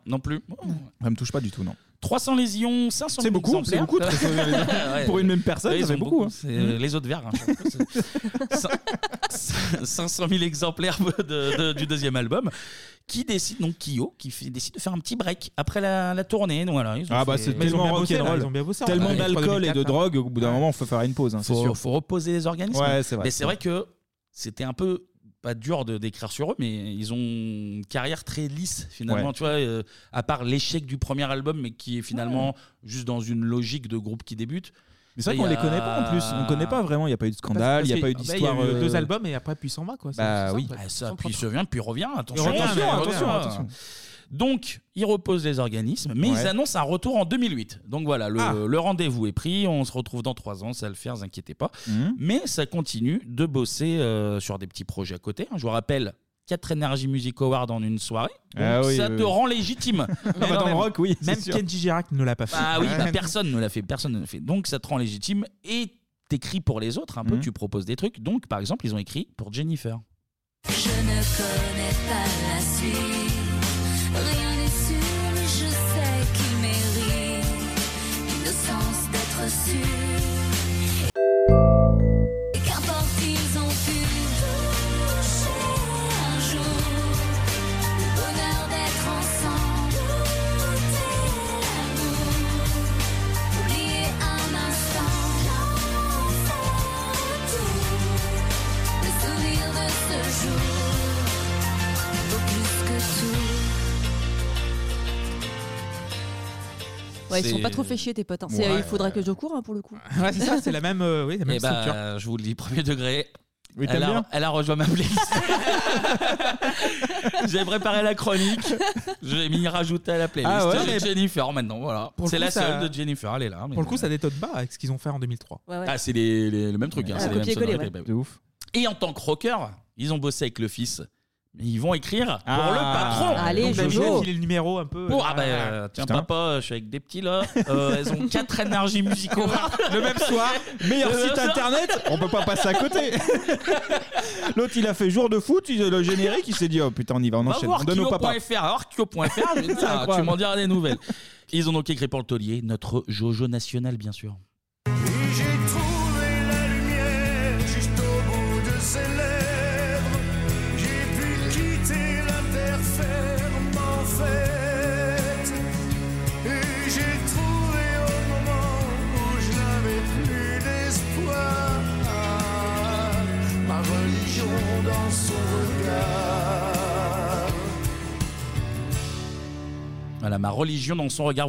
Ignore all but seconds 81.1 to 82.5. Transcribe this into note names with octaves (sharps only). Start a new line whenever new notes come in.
G4 B4 E5
A1 C5 E5 D6
B4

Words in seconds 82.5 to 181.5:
Et qu'importe, ils ont pu Ouais, ils sont C'est- pas trop fait chier tes potes. hein. C'est- Ouais. il faudrait que je cours hein, pour le coup. Ouais, c'est ça, c'est la même, euh, oui, la même Eh bah, structure. je vous le dis, premier degré. Oui, elle, a, bien elle a rejoint ma playlist. J'ai préparé la chronique. J'ai mis rajouter à la playlist. Ah ouais, J'ai mais- Jennifer maintenant. Voilà. Pour le C'est coup, la ça- seule de Jennifer. Elle est là. mais- Pour le coup, ça détonne pas avec ce qu'ils ont fait en 2003. Ah, c'est les, les- le même truc. hein, Ouais. c'est les mêmes Copier-coller, sonorités, ouais. bah oui. Et en tant que rocker, ils ont bossé avec le fils. Ils vont écrire Ah. pour le patron. Allez, Donc, Jojo. Jojo. Il est le numéro un peu. Bon, euh, ah bah, euh, tiens Putain. papa, je suis avec des petits là. Euh, elles ont quatre énergies musicaux. Le même soir. Meilleur Le site même soir. internet, on peut pas passer à côté. L'autre, il a fait jour de foot, il- le générique, il s'est dit oh putain, on y va, on Va enchaîne. voir Donne au papa. Kyo.fr. Alors Kyo.fr, je vais te dire, incroyable. tu m'en diras des nouvelles. Ils ont donc écrit pour le taulier notre Jojo national, bien sûr. Voilà, ma religion dans son regard.